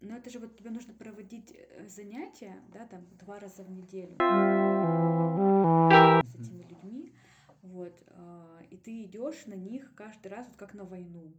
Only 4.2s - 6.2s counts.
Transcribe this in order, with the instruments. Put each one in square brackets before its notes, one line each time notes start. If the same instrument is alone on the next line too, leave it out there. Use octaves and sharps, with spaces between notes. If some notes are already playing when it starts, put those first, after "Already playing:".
Already playing: [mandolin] C4 F4 C5 E5
[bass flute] G3
E3
G3
E3
[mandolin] G4 A#4 E5